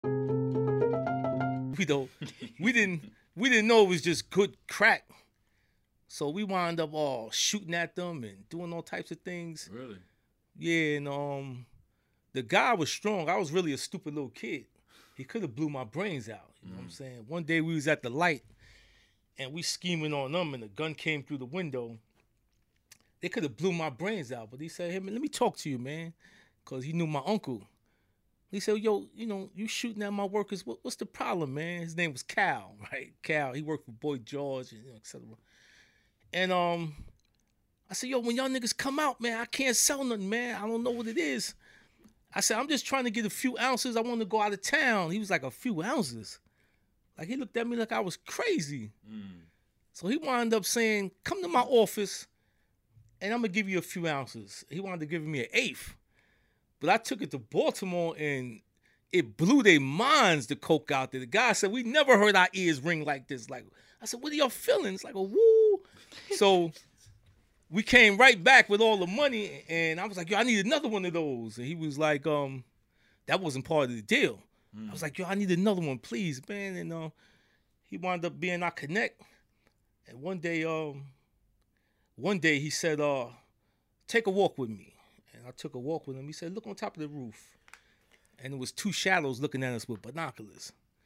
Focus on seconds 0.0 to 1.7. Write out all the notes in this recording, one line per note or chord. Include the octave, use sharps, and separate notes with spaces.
C3 G#4
C3 A4
C3 A4
G#4
C3 A#4
E5
C3 F5
E5
C3
F5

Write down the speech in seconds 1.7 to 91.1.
We don't we didn't we didn't know it was just good crack. So we wound up all shooting at them and doing all types of things. Really? Yeah, and um, the guy was strong. I was really a stupid little kid. He could have blew my brains out. You know what I'm saying? One day we was at the light, and we scheming on them, and the gun came through the window. They could have blew my brains out, but he said, "Hey man, let me talk to you, man," because he knew my uncle. He said, "Yo, you know, you shooting at my workers. What, what's the problem, man?" His name was Cal, right? Cal. He worked for Boy George, and you know, et cetera. And um, I said, yo, when y'all niggas come out, man, I can't sell nothing, man. I don't know what it is. I said, I'm just trying to get a few ounces. I want to go out of town. He was like, a few ounces. Like he looked at me like I was crazy. Mm. So he wound up saying, come to my office and I'm gonna give you a few ounces. He wanted to give me an eighth. But I took it to Baltimore and it blew their minds the coke out there. The guy said, We never heard our ears ring like this. Like I said, What are your feelings? Like a woo. So we came right back with all the money, and I was like, "Yo, I need another one of those." And he was like, "Um, that wasn't part of the deal." I was like, "Yo, I need another one, please, man." And uh, he wound up being our connect. And one day, um, one day he said, "Uh, take a walk with me." And I took a walk with him. He said, "Look on top of the roof." And it was two shadows looking at us with binoculars.